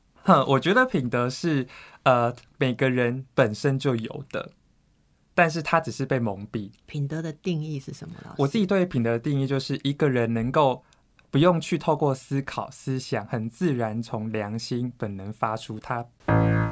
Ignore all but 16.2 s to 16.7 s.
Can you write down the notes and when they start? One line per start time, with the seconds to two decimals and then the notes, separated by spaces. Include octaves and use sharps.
16.28 A1